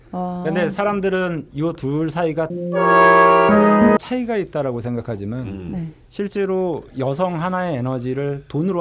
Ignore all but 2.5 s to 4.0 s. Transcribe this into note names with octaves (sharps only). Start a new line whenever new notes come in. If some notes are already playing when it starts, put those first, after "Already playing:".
Already playing: F3
E4 G4 A#4 C#5
G#3 D#4 G#4 B4 D#5
A#3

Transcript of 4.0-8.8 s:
차이가 있다라고 생각하지만 음. 네. 실제로 여성 하나의 에너지를 돈으로